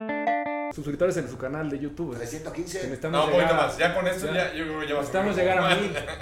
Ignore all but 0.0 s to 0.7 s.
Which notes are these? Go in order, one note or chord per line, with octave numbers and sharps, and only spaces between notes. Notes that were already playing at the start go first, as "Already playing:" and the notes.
Already playing: A3
D4
D4 F5
D4